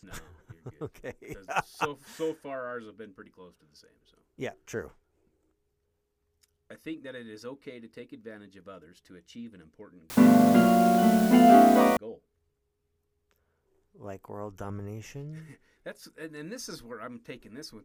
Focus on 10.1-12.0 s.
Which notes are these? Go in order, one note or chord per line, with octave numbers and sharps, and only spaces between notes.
G2 B2 F3 A3 B3 D4
F#3 A#3 F4 F5 F6
A3 F#5
B3 F4 A4 F5 F#5
C#4 D#4 F4 G4 E5
B4 C#5 D#5 F#5 A#5 D6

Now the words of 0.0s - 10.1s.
No, you're good. okay. so so far ours have been pretty close to the same. So Yeah, true. I think that it is okay to take advantage of others to achieve an important